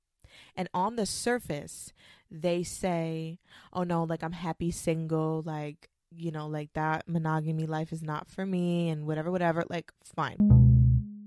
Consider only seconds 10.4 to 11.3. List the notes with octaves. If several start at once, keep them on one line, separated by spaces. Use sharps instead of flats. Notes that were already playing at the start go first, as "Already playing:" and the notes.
Already playing: G#3
C#2 B2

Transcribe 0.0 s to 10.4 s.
and on the surface, they say, oh no, like I'm happy single, like, you know, like that monogamy life is not for me and whatever, whatever, like fine.